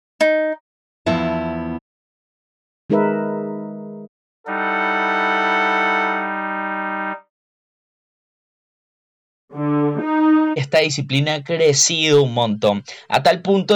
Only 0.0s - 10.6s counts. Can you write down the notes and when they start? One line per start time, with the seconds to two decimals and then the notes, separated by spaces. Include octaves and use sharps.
0.21 D#4
1.06 E2 F3 B3 E4 A5
2.90 D#3 G#3 D#4 A#4 B4 E5
4.47 G3 D#4 E4 A4 F#5
9.54 D3
10.02 D#4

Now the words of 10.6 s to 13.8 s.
esta disciplina ha crecido un montón, a tal punto